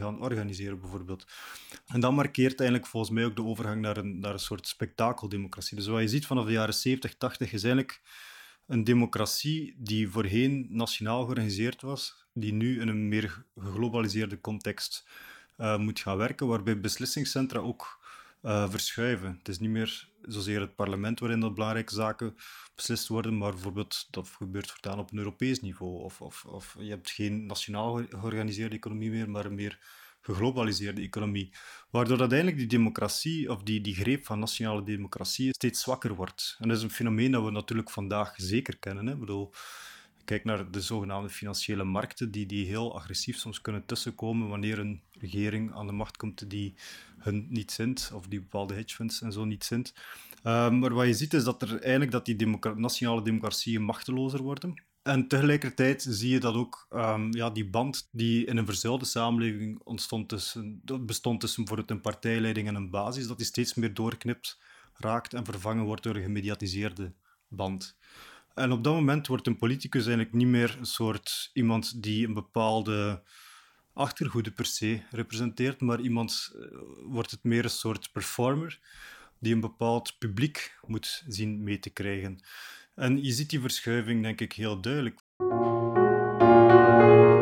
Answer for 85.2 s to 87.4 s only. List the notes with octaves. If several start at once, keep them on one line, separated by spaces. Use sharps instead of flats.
F#4
A#2 F4
G#3 F#4
A#2 F4
F#4
A#2
G#4
A#4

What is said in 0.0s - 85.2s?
gaan organiseren bijvoorbeeld. En dat markeert eigenlijk volgens mij ook de overgang naar een, naar een soort spektakeldemocratie. Dus wat je ziet vanaf de jaren 70, 80 is eigenlijk een democratie die voorheen nationaal georganiseerd was, die nu in een meer geglobaliseerde context uh, moet gaan werken, waarbij beslissingscentra ook uh, verschuiven. Het is niet meer zozeer het parlement waarin dat belangrijke zaken beslist worden, maar bijvoorbeeld dat gebeurt voortaan op een Europees niveau. Of, of, of je hebt geen nationaal georganiseerde economie meer, maar een meer geglobaliseerde economie. Waardoor uiteindelijk die democratie, of die, die greep van nationale democratie, steeds zwakker wordt. En dat is een fenomeen dat we natuurlijk vandaag zeker kennen. Hè. Bedoel, kijk naar de zogenaamde financiële markten, die, die heel agressief soms kunnen tussenkomen wanneer een regering aan de macht komt die hun niet zint, of die bepaalde hedge funds en zo niet zint. Um, maar wat je ziet is dat er eigenlijk dat die nationale democratieën machtelozer worden. En tegelijkertijd zie je dat ook um, ja, die band die in een verzuilde samenleving ontstond tussen, bestond tussen bijvoorbeeld een partijleiding en een basis, dat die steeds meer doorknipt raakt en vervangen wordt door een gemediatiseerde band. En op dat moment wordt een politicus eigenlijk niet meer een soort iemand die een bepaalde achtergoede per se representeert, maar iemand uh, wordt het meer een soort performer die een bepaald publiek moet zien mee te krijgen. En je ziet die verschuiving, denk ik, heel duidelijk.